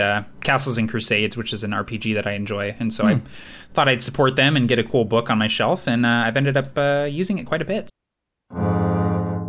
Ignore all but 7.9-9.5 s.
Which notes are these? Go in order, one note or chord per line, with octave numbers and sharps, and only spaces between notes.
F2 G#2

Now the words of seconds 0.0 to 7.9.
uh, Castles and Crusades, which is an RPG that I enjoy, and so I thought I'd support them and get a cool book on my shelf, and uh, I've ended up uh, using it quite a bit.